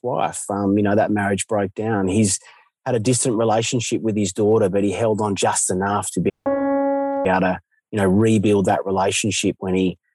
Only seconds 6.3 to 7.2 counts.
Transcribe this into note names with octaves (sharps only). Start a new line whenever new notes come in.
C#4